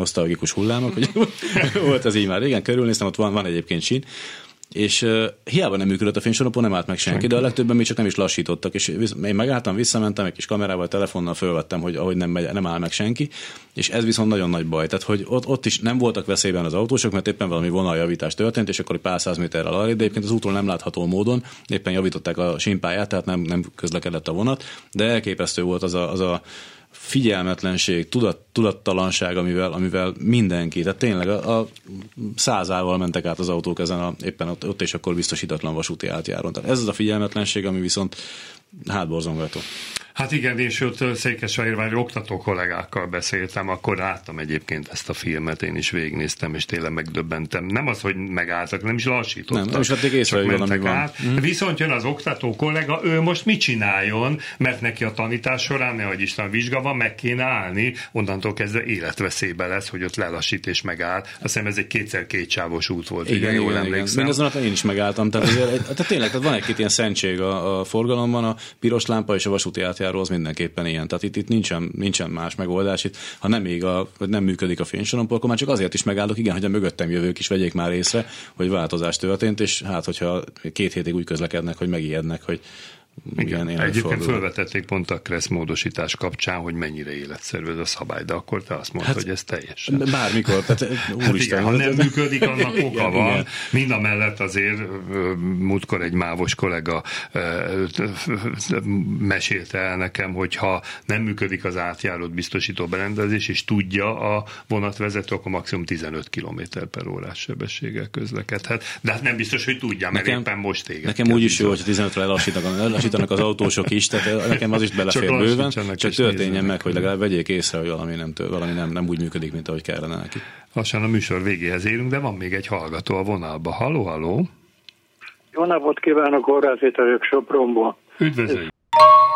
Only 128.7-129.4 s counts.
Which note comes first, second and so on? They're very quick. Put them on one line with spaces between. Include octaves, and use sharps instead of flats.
A#5 D#5 C#6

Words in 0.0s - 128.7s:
nosztalgikus hullámok, hogy volt ez így már régen, körülnéztem, ott van, van egyébként sín, és uh, hiába nem működött a fénysorompó, nem állt meg senki, senki, de a legtöbben még csak nem is lassítottak, és én megálltam, visszamentem, egy kis kamerával, telefonnal fölvettem, hogy ahogy nem, megy, nem áll meg senki, és ez viszont nagyon nagy baj. Tehát, hogy ott, ott is nem voltak veszélyben az autósok, mert éppen valami vonaljavítás történt, és akkor egy pár száz méterrel arra, de egyébként az útról nem látható módon, éppen javították a simpáját, tehát nem, nem közlekedett a vonat, de elképesztő volt az a, az a figyelmetlenség, tudat, tudattalanság, amivel, amivel mindenki, tehát tényleg a, a százával mentek át az autók ezen a, éppen ott, ott és akkor biztosítatlan vasúti átjáron. Tehát ez az a figyelmetlenség, ami viszont hátborzongató. Hát igen, és ott Székesfehérvári oktató kollégákkal beszéltem, akkor láttam egyébként ezt a filmet, én is végignéztem, és tényleg megdöbbentem. Nem az, hogy megálltak, nem is lassítottak. Nem, nem is vették észre, hogy valami van. Át. Mm. Viszont jön az oktató kollega, ő most mit csináljon, mert neki a tanítás során, nehogy Isten vizsga van, meg kéne állni, onnantól kezdve életveszélybe lesz, hogy ott lelassít és megáll. Azt hiszem ez egy kétszer kétsávos út volt, igen, igen, jól igen, emlékszem. Igen. azon én is megálltam, tehát, azért, tehát tényleg tehát van egy-két ilyen szentség a, a forgalomban, a piros lámpa és a vasúti átjáró az mindenképpen ilyen. Tehát itt, itt nincsen, nincsen más megoldás. Itt, ha nem, még a, vagy nem működik a fénysorompó, akkor már csak azért is megállok, igen, hogy a mögöttem jövők is vegyék már észre, hogy változás történt, és hát, hogyha két hétig úgy közlekednek, hogy megijednek, hogy igen, igen egyébként felvetették pont a Kressz módosítás kapcsán, hogy mennyire életszerű ez a szabály, de akkor te azt mondtad, hát, hogy ez teljesen. Bármikor, tehát hát úristen. Hát igen, ha nem működik, annak oka igen, van. Igen. Mind a mellett azért múltkor egy mávos kollega mesélte el nekem, hogy ha nem működik az átjárót biztosító berendezés, és tudja a vonatvezető, akkor maximum 15 km per órás sebességgel közlekedhet. De hát nem biztos, hogy tudja, mert nekem, éppen most téged. Nekem úgy is jó, hogy 15-re lassítanak, lassítanak az autósok is, tehát nekem az is belefér csak bőven, csak történjen meg, hogy legalább vegyék észre, hogy valami nem, valami nem, nem úgy működik, mint ahogy kellene neki. Lassan a műsor végéhez érünk, de van még egy hallgató a vonalba. Halló, halló! Jó napot kívánok, Horváth vagyok Sopronból. Üdvözlőjük.